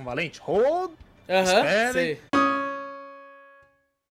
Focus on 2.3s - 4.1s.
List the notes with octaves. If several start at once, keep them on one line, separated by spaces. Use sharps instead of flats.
C#4 D#6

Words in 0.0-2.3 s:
Valente? Rodo, Aham, espere, sei.